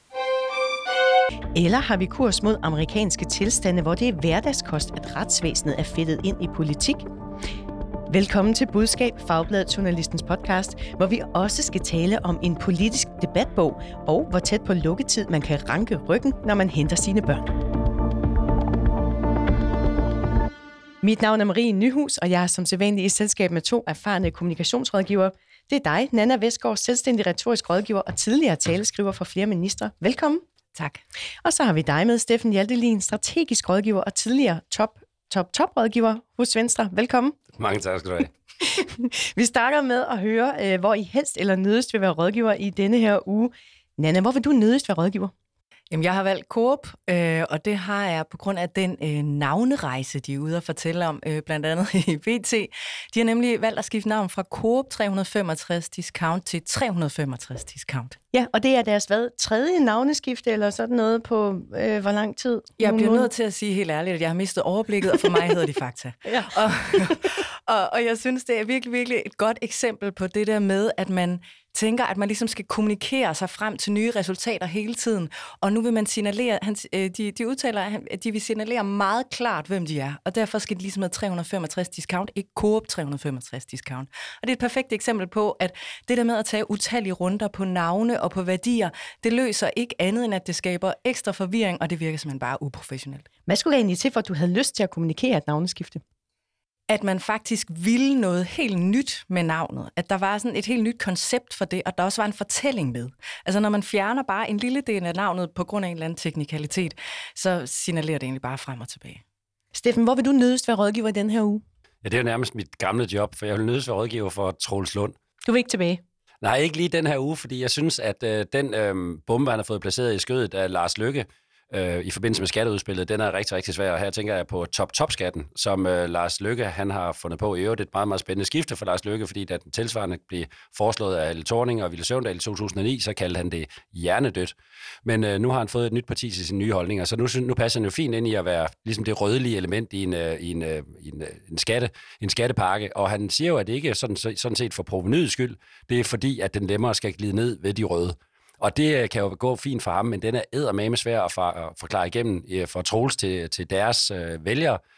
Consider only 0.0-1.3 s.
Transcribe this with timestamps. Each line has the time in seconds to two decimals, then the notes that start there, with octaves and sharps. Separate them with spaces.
0.14 C5 G5
0.50 D6
0.85 C5 F#5